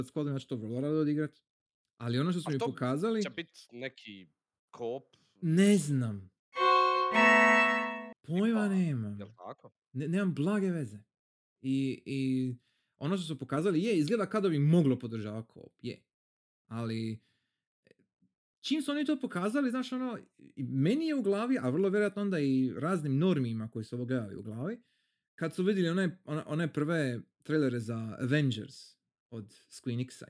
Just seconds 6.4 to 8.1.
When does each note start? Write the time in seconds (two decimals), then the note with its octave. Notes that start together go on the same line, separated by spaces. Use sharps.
6.55 F#4 C5 C#6
7.12 A3 B3 A#5 C#6 E6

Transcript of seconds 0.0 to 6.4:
Squadom, ja ću to vrlo rado odigrat. Ali ono što su mi to pokazali, Će biti neki kop, ne znam,